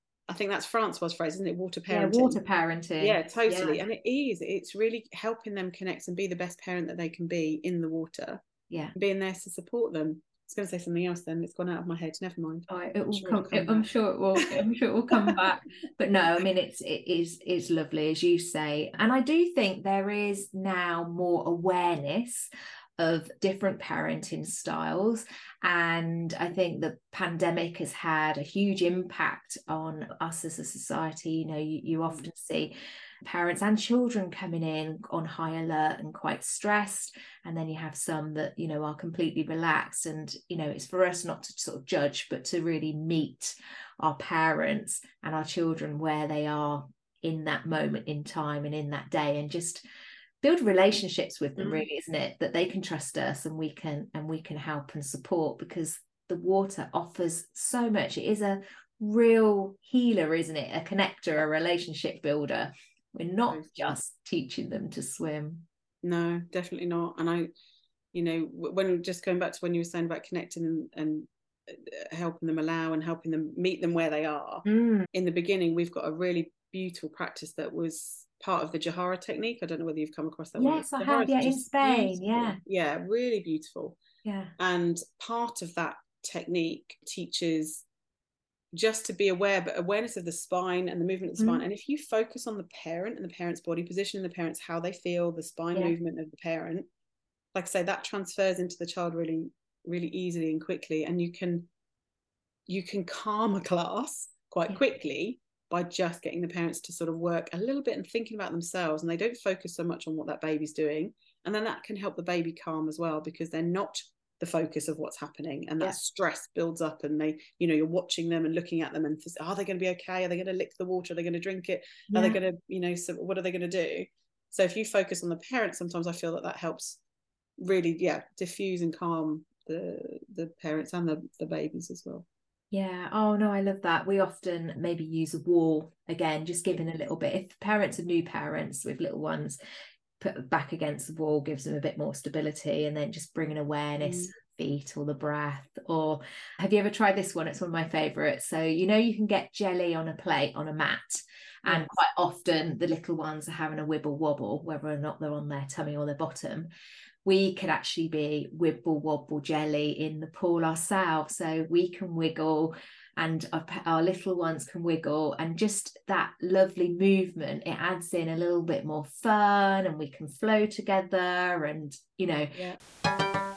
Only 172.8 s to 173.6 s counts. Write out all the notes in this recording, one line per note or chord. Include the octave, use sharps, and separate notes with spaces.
G3 G#5
G3 G5
G3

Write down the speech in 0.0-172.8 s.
I think that's Francois' phrase, isn't it? Water parenting. Yeah, water parenting. Yeah, totally. Yeah. And it is. It's really helping them connect and be the best parent that they can be in the water. Yeah. Being there to support them. Was going to say something else then. It's gone out of my head. Never mind. Oh, it will I'm sure come. come it, I'm sure it will. I'm sure it will come back. But no, I mean it's it is it's lovely as you say, and I do think there is now more awareness of different parenting styles. And I think the pandemic has had a huge impact on us as a society. You know, you, you mm. often see parents and children coming in on high alert and quite stressed. And then you have some that, you know, are completely relaxed. And, you know, it's for us not to sort of judge, but to really meet our parents and our children where they are in that moment in time and in that day and just build relationships with them mm. really isn't it? That they can trust us and we can and we can help and support because the water offers so much. It is a real healer isn't it? A connector a relationship builder. We're not just teaching them to swim. No definitely not. And i you know when just going back to when you were saying about connecting and, and uh, helping them allow and helping them meet them where they are mm. in the beginning we've got a really beautiful practice that was part of the Jahara technique. I don't know whether you've come across that yes, one. I have. Yeah, in Spain. Beautiful. Yeah. Yeah, really beautiful. Yeah. And part of that technique teaches just to be aware, but awareness of the spine and the movement of the spine. Mm. And if you focus on the parent and the parent's body position and the parent's how they feel, the spine yeah. movement of the parent, like I say, that transfers into the child really, really easily and quickly. And you can you can calm a class quite yeah. quickly by just getting the parents to sort of work a little bit and thinking about themselves and they don't focus so much on what that baby's doing. And then that can help the baby calm as well because they're not the focus of what's happening and that yeah. stress builds up and they you know you're watching them and looking at them and are they going to be okay? Are they going to lick the water? Are they going to drink it? Yeah. are they going to you know so what are they going to do? So if you focus on the parents sometimes i feel that that helps really yeah diffuse and calm the the parents and the, the babies as well yeah. Oh no, I love that. We often maybe use a wall again, just giving a little bit. If parents are new parents with little ones, put back against the wall gives them a bit more stability, and then just bringing awareness. Mm. Feet or the breath, or have you ever tried this one? It's one of my favorites. So, you know, you can get jelly on a plate on a mat, and yes. quite often the little ones are having a wibble wobble, whether or not they're on their tummy or their bottom we could actually be wibble wobble jelly in the pool ourselves. So we can wiggle and our, our, little ones can wiggle and just that lovely movement it adds in a little bit more fun and we can flow together and you know yeah.